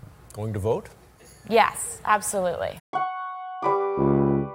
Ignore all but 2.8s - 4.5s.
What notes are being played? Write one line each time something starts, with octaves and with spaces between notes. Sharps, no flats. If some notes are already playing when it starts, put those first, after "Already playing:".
F#5 C#6
G3 B4 D6
C#2